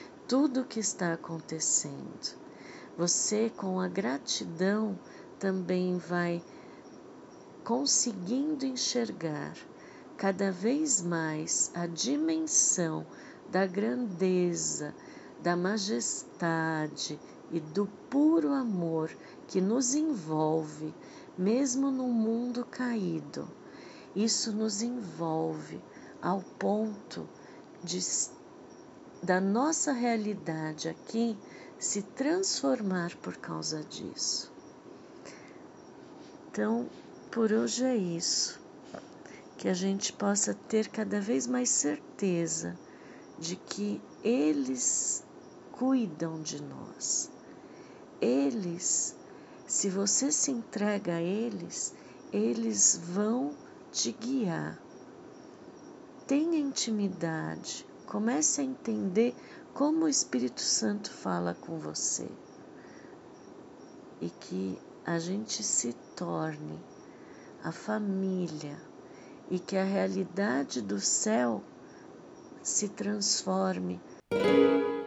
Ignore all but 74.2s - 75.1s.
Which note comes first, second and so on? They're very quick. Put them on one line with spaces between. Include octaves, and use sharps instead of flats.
A#4 E4 B4 G#4 C#4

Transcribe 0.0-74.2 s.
tudo o que está acontecendo. Você, com a gratidão, também vai conseguindo enxergar cada vez mais a dimensão da grandeza, da majestade e do puro amor que nos envolve, mesmo no mundo caído. Isso nos envolve ao ponto de da nossa realidade aqui se transformar por causa disso. Então, por hoje é isso. Que a gente possa ter cada vez mais certeza de que eles cuidam de nós. Eles, se você se entrega a eles, eles vão te guiar. Tenha intimidade, comece a entender como o Espírito Santo fala com você e que a gente se torne a família e que a realidade do céu se transforme